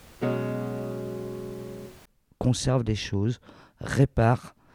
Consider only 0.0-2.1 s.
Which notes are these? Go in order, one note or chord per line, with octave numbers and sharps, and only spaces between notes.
B2 F#3 G#3 C#4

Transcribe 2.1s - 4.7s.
conservent des choses, réparent,